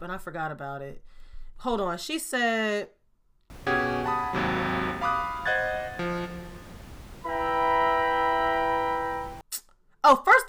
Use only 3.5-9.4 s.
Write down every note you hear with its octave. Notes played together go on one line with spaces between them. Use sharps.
B2 C#4 G4 G#4 F#5 G#6
F#5 A5 B5 D#6
G#1 D#2 C3 F#3
F5 B5 D6 D#6 F#6
C5 D#5 F#5 F#6 G#6 A6
F3
E4 B4 E5 G5 A#5 B5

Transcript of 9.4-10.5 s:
oh, first